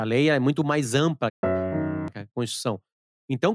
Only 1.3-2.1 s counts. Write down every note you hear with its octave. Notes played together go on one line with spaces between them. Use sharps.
F#2 E5
D#3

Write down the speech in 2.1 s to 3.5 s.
que a Constituição. Então,